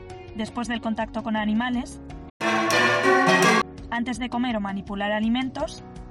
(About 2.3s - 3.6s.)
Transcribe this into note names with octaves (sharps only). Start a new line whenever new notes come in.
G#2
A2 D5
C4 F#4
F3 D#5
G#3